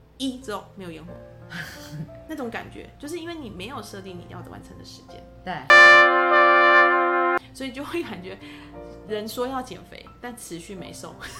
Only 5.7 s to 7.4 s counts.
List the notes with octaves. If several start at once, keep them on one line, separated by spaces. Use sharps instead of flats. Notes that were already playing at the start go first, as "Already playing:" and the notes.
Already playing: C4 F4 D5
D5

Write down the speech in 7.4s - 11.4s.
所以就会感觉人说要减肥，但持续没瘦。